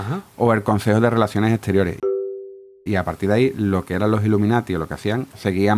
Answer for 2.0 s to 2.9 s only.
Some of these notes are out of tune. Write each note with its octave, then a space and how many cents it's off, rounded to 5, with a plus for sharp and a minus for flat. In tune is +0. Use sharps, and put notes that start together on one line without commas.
G4 -15 B4 +0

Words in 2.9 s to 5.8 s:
Y a partir de ahí, lo que eran los Illuminati o lo que hacían, seguían